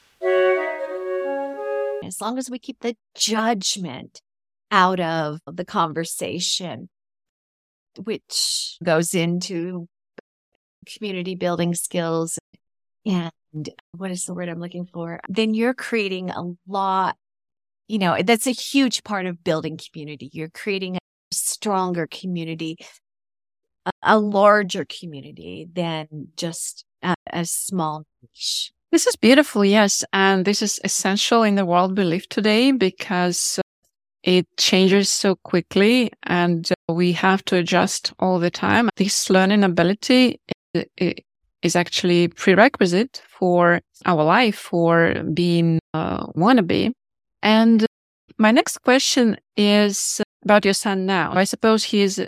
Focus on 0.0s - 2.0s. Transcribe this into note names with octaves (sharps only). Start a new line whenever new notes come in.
F#4 C#5 E5
D#4 E5
C#5
F#4 C#5
C#5
C#4
G#4 C#5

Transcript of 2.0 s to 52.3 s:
as long as we keep the judgment out of the conversation, which goes into community building skills and what is the word I'm looking for? Then you're creating a lot, you know, that's a huge part of building community. You're creating a stronger community, a, a larger community than just a, a small niche. This is beautiful, yes. And this is essential in the world we live today because it changes so quickly and we have to adjust all the time. This learning ability is actually prerequisite for our life, for being uh, wannabe. And my next question is about your son now. I suppose he is